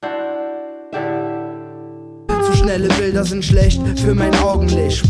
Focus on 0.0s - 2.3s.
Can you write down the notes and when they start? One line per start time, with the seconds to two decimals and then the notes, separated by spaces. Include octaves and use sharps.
0.03 D4 E4 F#4 C5
0.93 A2 D3 G4 E5